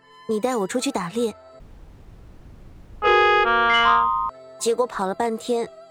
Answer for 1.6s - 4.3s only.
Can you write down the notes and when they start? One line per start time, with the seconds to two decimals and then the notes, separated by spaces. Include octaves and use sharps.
3.04 F#4 G#4 A#4 B4
3.45 A#3
3.70 C7 F#7
3.83 A#5 C6 D#6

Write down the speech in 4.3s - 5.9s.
结果跑了半天。”